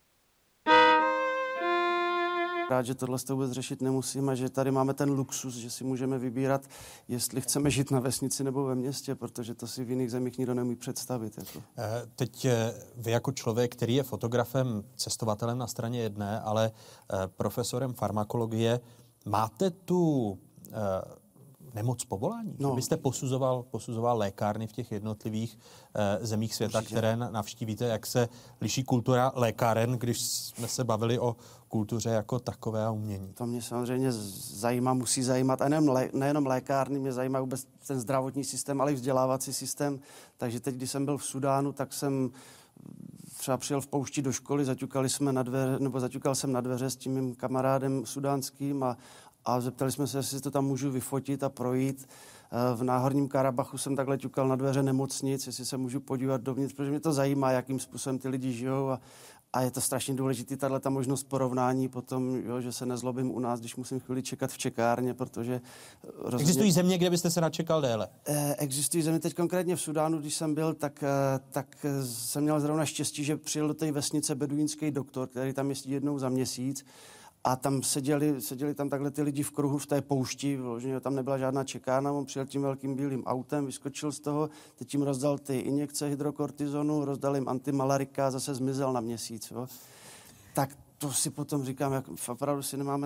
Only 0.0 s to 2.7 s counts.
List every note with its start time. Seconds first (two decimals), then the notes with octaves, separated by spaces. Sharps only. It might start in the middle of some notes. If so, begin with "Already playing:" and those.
0.67 D#4 B4
1.01 C5
1.60 F4